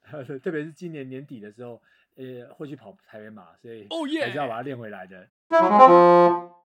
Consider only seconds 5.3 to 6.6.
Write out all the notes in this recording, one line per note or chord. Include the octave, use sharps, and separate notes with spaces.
E4
F#3
G#3
C4
F3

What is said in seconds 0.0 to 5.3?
特别是今年年底的时候。呃，会去跑台北马，所以还是要把它练回来的。